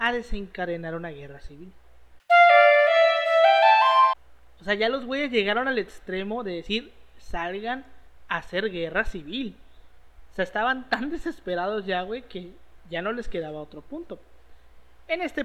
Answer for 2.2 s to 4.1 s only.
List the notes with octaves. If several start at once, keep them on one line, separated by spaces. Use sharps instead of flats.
F5
D5
E5
E5
G5
A5
C6